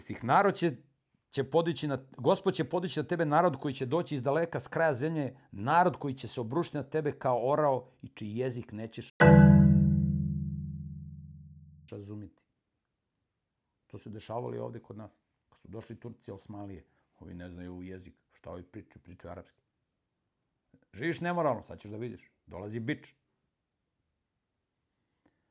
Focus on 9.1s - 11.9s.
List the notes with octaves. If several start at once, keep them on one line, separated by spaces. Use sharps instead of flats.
E2 G2 D3 E3 G3 B4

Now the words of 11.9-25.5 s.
razumiti. To se dešavalo i ovde kod nas. Kad su došli Turci Osmalije, ovi ne znaju jezik, šta ovi pričaju, pričaju arapski. Živiš nemoralno, sad ćeš da vidiš. Dolazi bič.